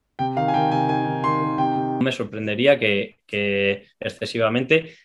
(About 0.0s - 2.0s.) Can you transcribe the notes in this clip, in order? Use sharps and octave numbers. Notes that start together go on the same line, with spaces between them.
C3 G5
D#3 F5
G#5
D#3 G5
C3 G#5
D#3 G#5
D#3
D#3 C6
D#3
C3 G5
C3